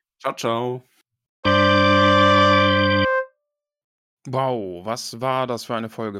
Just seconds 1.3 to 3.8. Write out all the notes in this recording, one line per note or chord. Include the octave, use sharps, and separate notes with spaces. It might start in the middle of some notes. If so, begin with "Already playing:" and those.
G2 G3 D4 C5 D5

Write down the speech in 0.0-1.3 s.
Ciao, ciao.